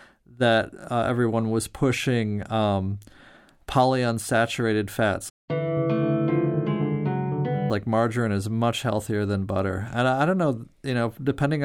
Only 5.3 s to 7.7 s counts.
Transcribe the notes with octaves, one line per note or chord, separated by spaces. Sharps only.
D3 E3
C#3
A3
D3
D3 F3
D#3
G#3
D3
C#3 F#3
D3
B3
G3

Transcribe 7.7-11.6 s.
Like margarine is much healthier than butter, and I, I don't know, you know, depending